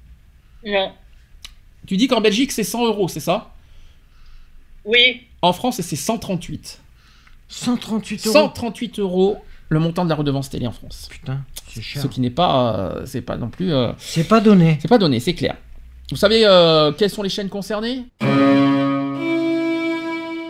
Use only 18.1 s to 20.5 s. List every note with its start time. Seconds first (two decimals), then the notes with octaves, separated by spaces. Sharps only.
18.20 C#3
19.17 E4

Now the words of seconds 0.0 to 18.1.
Non. Tu dis qu'en Belgique c'est 100 euros, c'est ça? Oui, En France c'est 138. 138 euros. 138 euros le montant de la redevance télé en France. Putain, c'est cher. Ce qui n'est pas, euh, c'est pas non plus, euh, C'est pas donné. c'est pas donné, c'est clair. Vous savez euh, quelles sont les chaînes concernées?